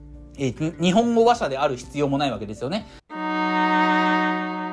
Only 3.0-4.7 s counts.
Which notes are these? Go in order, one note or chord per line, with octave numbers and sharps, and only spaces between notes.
F#3 D#4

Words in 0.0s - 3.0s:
え日本語話者である必要もないわけですよね。